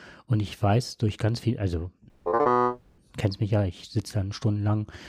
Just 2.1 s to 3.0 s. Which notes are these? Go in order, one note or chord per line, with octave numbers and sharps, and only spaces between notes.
F2
A#2
D3
B2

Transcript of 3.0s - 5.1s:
kennst mich ja, ich sitze dann stundenlang